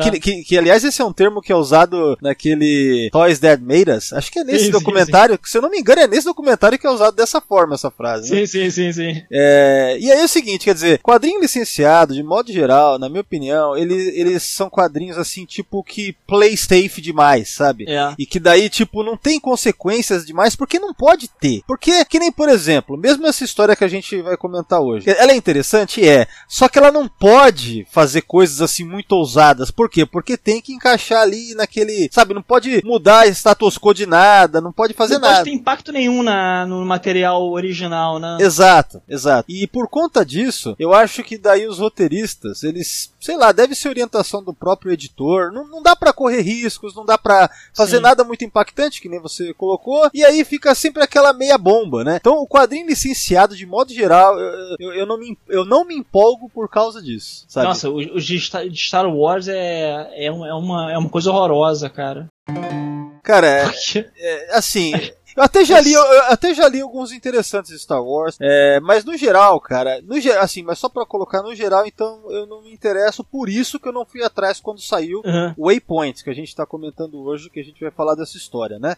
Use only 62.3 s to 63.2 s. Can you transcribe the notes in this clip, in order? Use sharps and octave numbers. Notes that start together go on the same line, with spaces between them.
D3
F3
F4
D3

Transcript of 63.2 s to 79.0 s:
Cara, é, é assim, eu até já li, eu até já li alguns interessantes de Star Wars, é, mas no geral, cara, no assim, mas só para colocar no geral, então eu não me interesso por isso que eu não fui atrás quando saiu uhum. o Waypoint que a gente tá comentando hoje, que a gente vai falar dessa história, né?